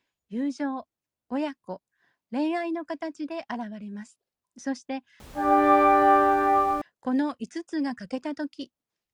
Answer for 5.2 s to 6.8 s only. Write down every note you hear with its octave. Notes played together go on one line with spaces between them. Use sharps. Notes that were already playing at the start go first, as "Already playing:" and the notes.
D4 G4 D5 G5